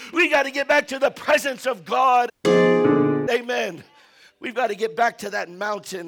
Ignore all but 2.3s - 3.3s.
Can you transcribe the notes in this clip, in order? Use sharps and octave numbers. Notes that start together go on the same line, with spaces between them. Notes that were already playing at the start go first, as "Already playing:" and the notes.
F3 B3 D#4 G#4 C5 D5
A#2 D3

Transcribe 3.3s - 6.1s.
Amen. We've got to get back to that mountain.